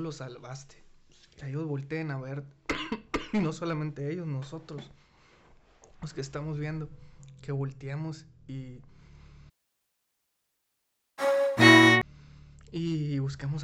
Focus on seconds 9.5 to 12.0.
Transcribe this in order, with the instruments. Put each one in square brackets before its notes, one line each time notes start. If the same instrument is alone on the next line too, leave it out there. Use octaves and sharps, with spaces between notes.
[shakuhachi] C#5
[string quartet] A#2 F#4 A#6 [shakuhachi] E4